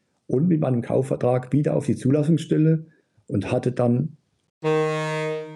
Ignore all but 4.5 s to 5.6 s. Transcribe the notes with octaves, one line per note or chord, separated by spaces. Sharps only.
D#3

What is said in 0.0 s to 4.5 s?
und mit meinem Kaufvertrag wieder auf die Zulassungsstelle und hatte dann